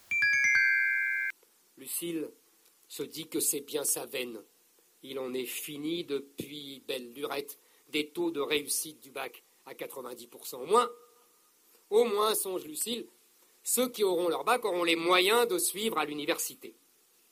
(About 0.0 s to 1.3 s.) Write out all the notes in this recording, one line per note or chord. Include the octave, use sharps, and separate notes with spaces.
D7
G#6
C#7
C7
G6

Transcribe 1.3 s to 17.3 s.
Lucille se dit que c'est bien sa veine il en est fini depuis belle lurette des taux de réussite du bac à 90%. Au moins, Au moins, songe Lucille, ceux qui auront leur bac auront les moyens de suivre à l'université.